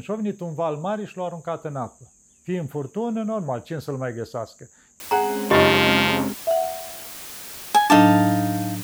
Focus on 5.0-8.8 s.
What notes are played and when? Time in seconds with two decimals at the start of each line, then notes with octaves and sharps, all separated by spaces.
5.11 G#3 C4 C#4 G#4 F#5 A#5
5.51 F#1 F#2 F3 D#4 F4 G4 D#5
6.47 E5 F#5
7.75 G#5
7.90 A2 F#3 D4 D#4 F5 A5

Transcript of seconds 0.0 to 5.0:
Și a venit un val mare și l-a aruncat în apă. Fiind furtună, normal, cine să-l mai găsească?